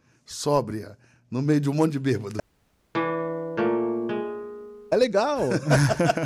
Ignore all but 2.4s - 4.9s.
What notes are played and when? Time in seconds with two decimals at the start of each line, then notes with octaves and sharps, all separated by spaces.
2.95 E3 D4
3.57 A#2 A3 A#3
4.09 G#3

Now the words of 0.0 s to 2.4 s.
sóbria, no meio de um monte de bêbado?